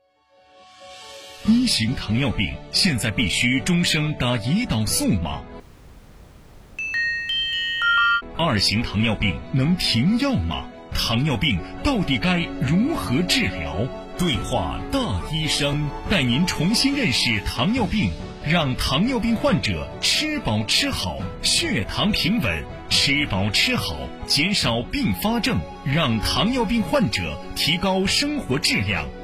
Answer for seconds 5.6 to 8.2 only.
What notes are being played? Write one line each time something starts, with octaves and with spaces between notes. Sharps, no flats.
E7
A#6
G7
F#7
F6
D6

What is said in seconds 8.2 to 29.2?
二型糖尿病能停药吗？糖尿病到底该如何治疗？对话大医生，带您重新认识糖尿病，让糖尿病患者吃饱吃好，血糖平稳；吃饱吃好，减少并发症，让糖尿病患者提高生活质量，